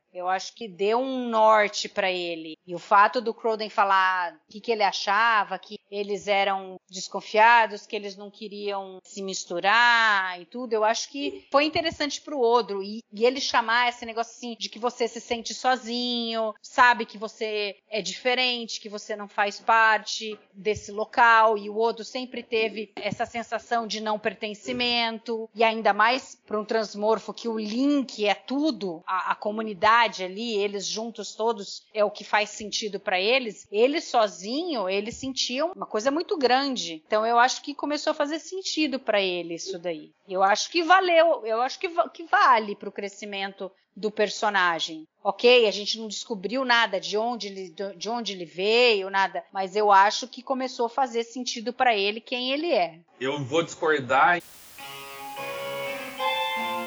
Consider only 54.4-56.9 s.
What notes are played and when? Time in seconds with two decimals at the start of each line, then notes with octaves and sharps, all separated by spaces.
54.80 C#4 G#4
55.38 C#3 B4 C#5
55.85 B3 C4
56.20 C5 G5 A5
56.57 A#3 F4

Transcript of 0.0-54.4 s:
Eu acho que deu um norte pra ele. E o fato do Croden falar o que, que ele achava, que eles eram desconfiados, que eles não queriam se misturar e tudo, eu acho que foi interessante pro Odro. E, e ele chamar esse negócio assim de que você se sente sozinho, sabe que você é diferente, que você não faz parte desse local. E o Odro sempre teve essa sensação de não pertencimento. E ainda mais para um transmorfo que o link é tudo, a, a comunidade ali, eles juntos todos, é o que faz sentido para eles. Ele sozinho, ele sentia uma coisa muito grande. Então eu acho que começou a fazer sentido para ele isso daí. Eu acho que valeu, eu acho que, que vale pro crescimento do personagem. Ok, a gente não descobriu nada de onde ele, de onde ele veio, nada, mas eu acho que começou a fazer sentido para ele quem ele é. Eu vou discordar